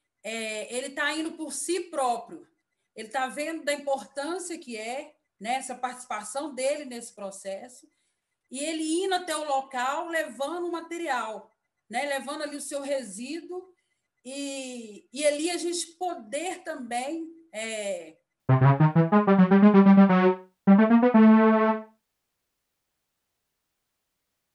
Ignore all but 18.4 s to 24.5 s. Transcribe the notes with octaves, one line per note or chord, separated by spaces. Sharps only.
C3
C3
C#3
D#3
E3
G#3
G3
F#3
G3
G#3
G3
G3
G3
F#3
G3
A3
A#3
B3
A3